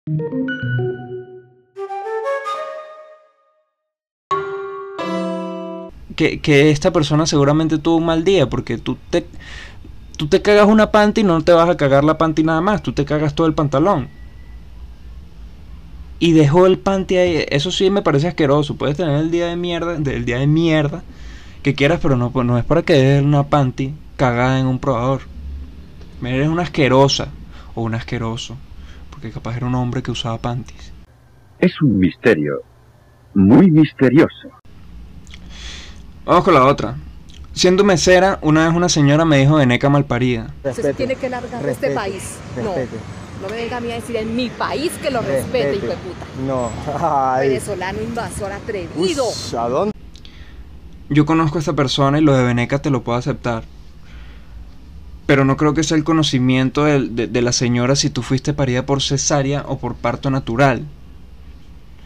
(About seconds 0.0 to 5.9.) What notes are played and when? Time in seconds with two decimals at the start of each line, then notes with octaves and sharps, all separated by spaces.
0.07 D#3
0.19 A#4
0.32 C4
0.48 F#6
0.62 B2
0.79 F#4
1.76 G4
1.88 G5
2.04 A4
2.23 C#5
2.45 D#6
2.56 D#5
4.31 G4 C#6 F6
4.99 F#3 E4 C5 D6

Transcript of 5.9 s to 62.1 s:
que, que, esta persona seguramente tuvo un mal día. Porque tú te, tú te cagas una panty y no te vas a cagar la panty nada más. Tú te cagas todo el pantalón y dejó el panty ahí. Eso sí me parece asqueroso. Puedes tener el día de mierda, el día de mierda que quieras, pero no, no es para que dejes una panty cagada en un probador. Eres una asquerosa o un asqueroso, porque capaz era un hombre que usaba panties. Es un misterio muy misterioso. Vamos con la otra. siendo mesera, una vez una señora me dijo veneca malparida. Se tiene que largar de este país. No, no me venga a mí a decir en mi país que lo respete, hijo de puta. No, ay. Venezolano invasor atrevido. Ush, ¿A dónde? Yo conozco a esta persona y lo de veneca te lo puedo aceptar. Pero no creo que sea el conocimiento del- de, de la señora si tú fuiste parida por cesárea o por parto natural.